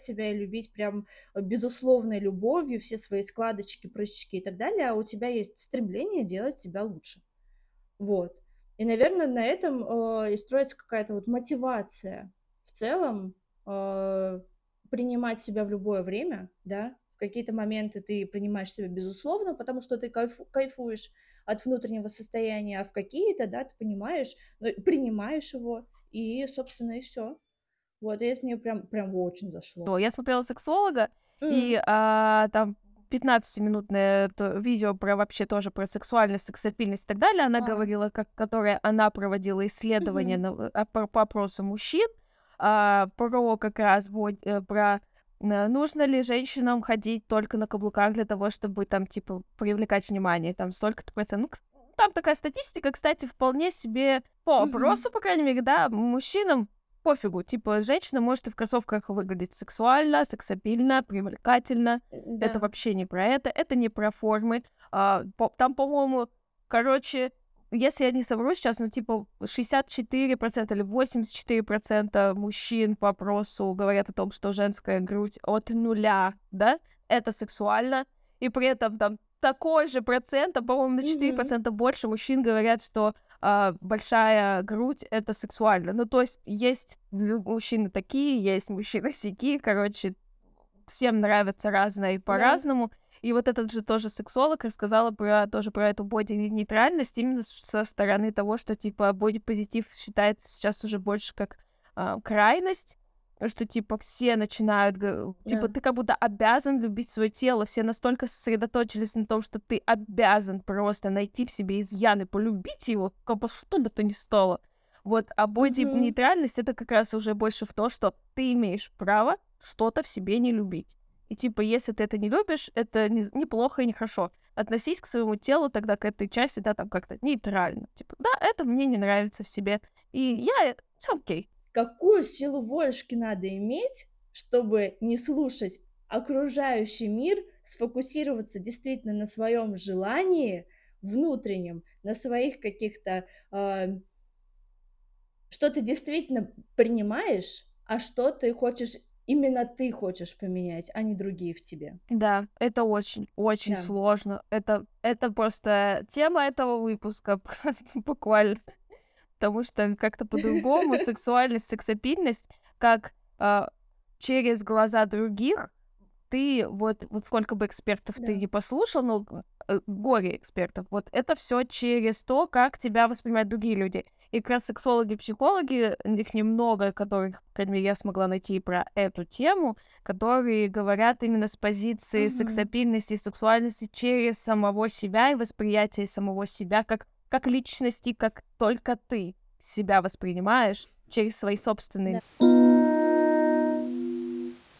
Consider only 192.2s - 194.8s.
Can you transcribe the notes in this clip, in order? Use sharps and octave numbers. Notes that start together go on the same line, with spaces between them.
B3 D#4 F4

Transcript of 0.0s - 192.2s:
себя любить прям э, безусловной любовью все свои складочки, прыщики и так далее, а у тебя есть стремление делать себя лучше. Вот. И, наверное, на этом э, и строится какая-то вот мотивация в целом э, принимать себя в любое время, да, какие-то моменты ты принимаешь себя безусловно, потому что ты кайфу, кайфуешь от внутреннего состояния, а в какие-то, да, ты понимаешь, ну, принимаешь его, и, собственно, и все. Вот, и это мне прям, прям очень зашло. Я смотрела сексолога, mm. и а, там 15-минутное видео про вообще тоже про сексуальность, сексапильность и так далее. Она а. говорила, как, которое она проводила исследование mm-hmm. на, по, по опросу мужчин, а, про как раз э, про нужно ли женщинам ходить только на каблуках для того, чтобы там, типа, привлекать внимание, там, столько-то процентов. Ну, там такая статистика, кстати, вполне себе по опросу, mm-hmm. по крайней мере, да, мужчинам пофигу, типа, женщина может и в кроссовках выглядеть сексуально, сексапильно, привлекательно. Да. Это вообще не про это, это не про формы. А, по, там, по-моему, короче, если я не совру сейчас, ну, типа, 64% или 84% мужчин по опросу говорят о том, что женская грудь от нуля, да, это сексуально, и при этом там такой же процент, а, по-моему, на 4% mm-hmm. больше мужчин говорят, что а, большая грудь— это сексуально. Ну, то есть есть мужчины такие, есть мужчины сякие, короче, всем нравится разное и по-разному. Yeah. И вот этот же тоже сексолог рассказала про тоже про эту боди-нейтральность именно со стороны того, что типа боди-позитив считается сейчас уже больше как э, крайность, что типа все начинают, типа yeah. ты как будто обязан любить свое тело, все настолько сосредоточились на том, что ты обязан просто найти в себе изъяны, полюбить его, как бы что бы то ни стало. Вот, а боди-нейтральность mm-hmm. это как раз уже больше в то, что ты имеешь право что-то в себе не любить. И типа, если ты это не любишь, это не, неплохо и нехорошо. Относись к своему телу тогда к этой части, да, там как-то нейтрально. Типа, да, это мне не нравится в себе. И я... Все окей. Какую силу волюшки надо иметь, чтобы не слушать окружающий мир, сфокусироваться действительно на своем желании внутреннем, на своих каких-то... Э, что ты действительно принимаешь, а что ты хочешь именно ты хочешь поменять, а не другие в тебе. Да, это очень, очень да. сложно. Это, это просто тема этого выпуска, буквально. Потому что как-то по-другому сексуальность, сексапильность, как э, через глаза других, ты вот, вот сколько бы экспертов да. ты не послушал, ну, горе экспертов, вот это все через то, как тебя воспринимают другие люди. И как раз сексологи, психологи, их немного, которых, по крайней мере, я смогла найти про эту тему, которые говорят именно с позиции mm-hmm. сексапильности и сексуальности через самого себя и восприятие самого себя как, как личности, как только ты себя воспринимаешь через свои собственные да.